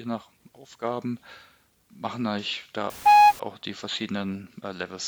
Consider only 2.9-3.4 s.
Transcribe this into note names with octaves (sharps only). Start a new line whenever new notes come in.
G#5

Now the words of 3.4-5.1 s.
auch die verschiedenen äh, Levels